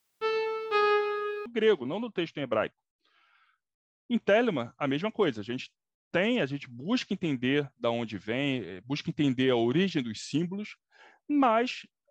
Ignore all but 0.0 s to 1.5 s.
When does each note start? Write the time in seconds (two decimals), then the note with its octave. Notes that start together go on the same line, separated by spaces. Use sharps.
0.22 A4
0.72 G#4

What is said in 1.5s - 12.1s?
grego, não do texto em hebraico. Em Telema, a mesma coisa. A gente tem, a gente busca entender da onde vem, eh, busca entender a origem dos símbolos, mas